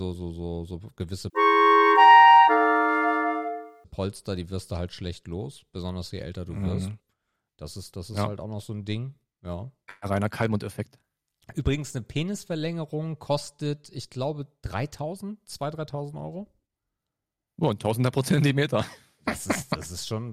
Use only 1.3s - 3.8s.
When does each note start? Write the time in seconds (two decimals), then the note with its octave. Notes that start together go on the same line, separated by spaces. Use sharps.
1.36 E4 G#4 C5 A#5 C#6
1.96 G5 A#5
2.48 D#4 A4 D5 F5